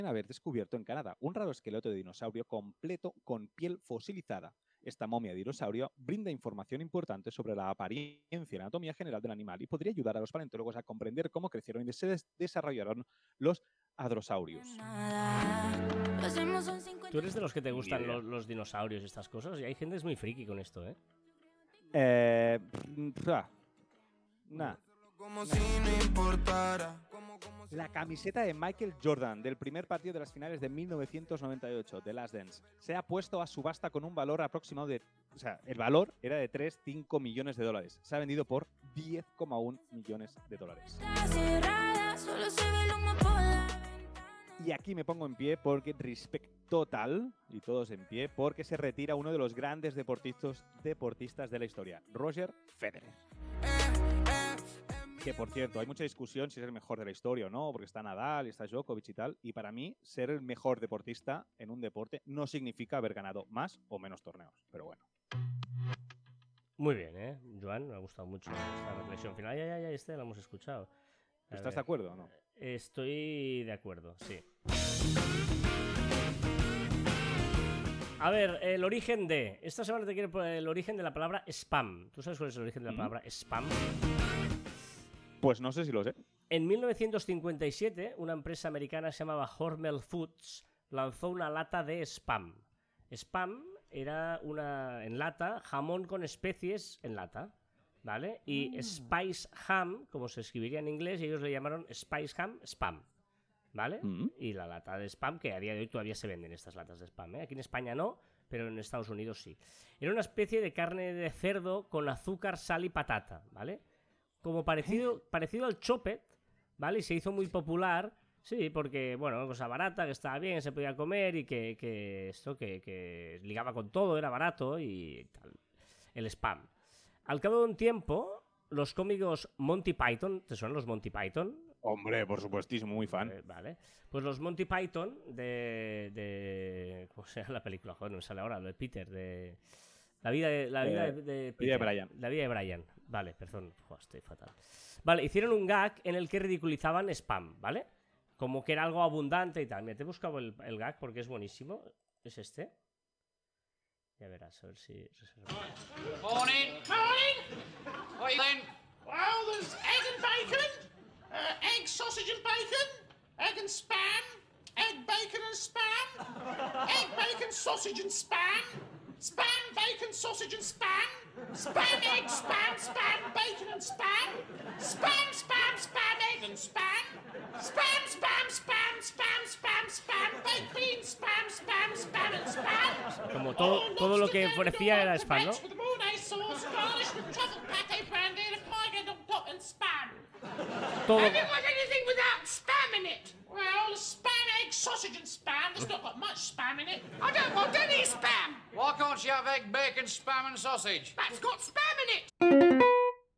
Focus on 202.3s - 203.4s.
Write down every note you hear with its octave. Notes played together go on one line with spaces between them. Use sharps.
F4
C#4
F4
C4
B4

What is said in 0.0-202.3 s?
haber descubierto en Canadá un raro esqueleto de dinosaurio completo con piel fosilizada. Esta momia de dinosaurio brinda información importante sobre la apariencia y anatomía general del animal y podría ayudar a los paleontólogos a comprender cómo crecieron y se des- desarrollaron los 50. Tú eres de los que te gustan los, los dinosaurios y estas cosas, y hay gente que es muy friki con esto, ¿eh? Eh, pf, nah. Como si no importara. La camiseta de Michael Jordan del primer partido de las finales de 1998, The Last Dance, se ha puesto a subasta con un valor aproximado de. O sea, el valor era de 3,5 millones de dólares. Se ha vendido por 10,1 millones de dólares. Y aquí me pongo en pie porque respect total, y todos en pie, porque se retira uno de los grandes deportistas, deportistas de la historia, Roger Federer. Que por cierto, hay mucha discusión si es el mejor de la historia o no, porque está Nadal y está Djokovic y tal. Y para mí, ser el mejor deportista en un deporte no significa haber ganado más o menos torneos. Pero bueno. Muy bien, ¿eh? Joan, me ha gustado mucho esta reflexión final. Ya, ya, ya, este lo hemos escuchado. A ¿Estás de acuerdo o no? Estoy de acuerdo, sí. A ver, el origen de. Esta semana te quiero poner el origen de la palabra spam. ¿Tú sabes cuál es el origen de la ¿Mm? palabra spam? Pues no sé si lo sé. En 1957, una empresa americana se llamaba Hormel Foods lanzó una lata de spam. Spam era una en lata, jamón con especies en lata, ¿vale? Y Spice Ham, como se escribiría en inglés, ellos le llamaron Spice Ham Spam, ¿vale? Mm. Y la lata de spam, que a día de hoy todavía se venden estas latas de spam, ¿eh? Aquí en España no, pero en Estados Unidos sí. Era una especie de carne de cerdo con azúcar, sal y patata, ¿vale? Como parecido, parecido al chopet, ¿vale? Y se hizo muy popular, sí, porque, bueno, una cosa barata, que estaba bien, se podía comer y que, que esto, que, que ligaba con todo, era barato y tal. El spam. Al cabo de un tiempo, los cómicos Monty Python, ¿te suenan los Monty Python? Hombre, por supuestísimo, muy fan. Eh, vale. Pues los Monty Python de, de. ¿Cómo se llama la película? Joder, no me sale ahora, lo de Peter, de. La vida de, la vida Eh, de, de vida de Peter. Brian. La vida de Brian. Vale, perdón. Joder, estoy fatal. Vale, hicieron un gag en el que ridiculizaban spam, ¿vale? Como que era algo abundante y tal. Mira, te he buscado el, el gag porque es buenísimo. ¿Es este? Ya verás, a ver si. Morning. Morning. What then? Well, there's egg and bacon, uh, egg, sausage and bacon, egg and spam, egg, bacon and spam, egg, bacon, sausage and spam, spam, bacon, sausage and spam, spam, egg, spam, spam, bacon and spam, spam, spam, spam, egg and spam, spam, spam, spam, spam, spam, spam, beans, spam, spam, spam and spam. Como todo, todo lo que ofrecía era spam, ¿no? With mayonnaise sauce, garnished with truffle pate brandy and a pie on top and spam. Todo. Have you got anything without spam in it? Well, a spam, egg, sausage and spam. There's not got much spam in it. I don't want any spam. Why can't you have egg, bacon, spam and sausage? That's got spam in it.